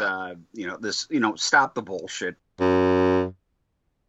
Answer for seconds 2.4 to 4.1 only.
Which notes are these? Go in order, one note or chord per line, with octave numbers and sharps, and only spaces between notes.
F#2